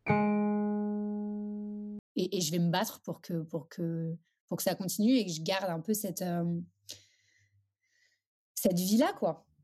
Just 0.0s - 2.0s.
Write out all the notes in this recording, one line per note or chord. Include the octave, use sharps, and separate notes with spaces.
G#3 C#7 D7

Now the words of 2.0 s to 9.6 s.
et, et, je vais me battre pour que pour que pour que ça continue et que je garde un peu cette euh, cette vie là, quoi.